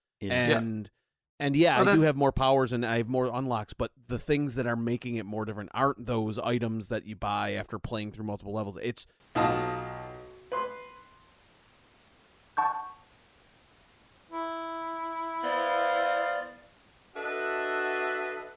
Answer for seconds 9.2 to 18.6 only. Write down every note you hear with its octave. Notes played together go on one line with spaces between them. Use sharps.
B1 D#4 F4 F5 A5 D#6
B4 C6
F#5 A5 C#6 G6
E4
B3 C5 D5 F5
D4 F#4 A4 B4 D#5 E5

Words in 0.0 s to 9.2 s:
Yeah. and and yeah, Well, I do have more powers and I have more unlocks, but the things that are making it more different aren't those items that you buy after playing through multiple levels. It's